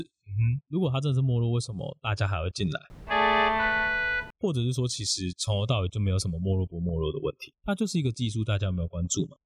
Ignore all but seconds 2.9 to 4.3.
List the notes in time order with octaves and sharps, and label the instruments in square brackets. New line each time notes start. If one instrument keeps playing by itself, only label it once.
[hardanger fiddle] A3 [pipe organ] G#4 D5
[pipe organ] B4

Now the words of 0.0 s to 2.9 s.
嗯哼，如果它真的是没落，为什么大家还会进来？